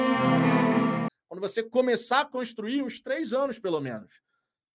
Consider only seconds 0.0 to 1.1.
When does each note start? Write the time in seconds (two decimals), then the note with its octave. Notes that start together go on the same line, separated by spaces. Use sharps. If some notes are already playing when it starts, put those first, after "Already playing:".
Already playing: A#3 C4
0.15 C3 E3 G#3
0.42 A3 B3
0.70 A#3 C4